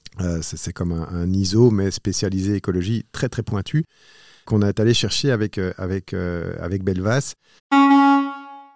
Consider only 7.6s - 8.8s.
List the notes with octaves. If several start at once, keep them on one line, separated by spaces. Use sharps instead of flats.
C#4
C#4